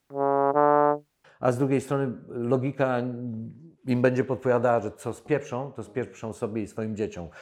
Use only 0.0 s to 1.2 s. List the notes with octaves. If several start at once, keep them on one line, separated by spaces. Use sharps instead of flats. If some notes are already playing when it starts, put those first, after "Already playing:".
C#3
D3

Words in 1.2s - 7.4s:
a z drugiej strony logika im będzie podpowiadała, że co spieprzą, to spieprzą sobie i swoim dzieciom.